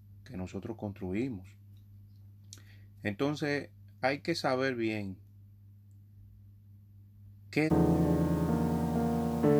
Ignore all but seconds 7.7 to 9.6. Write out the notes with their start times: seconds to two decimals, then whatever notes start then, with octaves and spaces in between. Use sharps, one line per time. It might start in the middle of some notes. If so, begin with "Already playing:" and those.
Already playing: E2 C#3 F3 A3 D#4
8.03 D4
8.49 A#3
8.96 A#3
9.43 D3 A3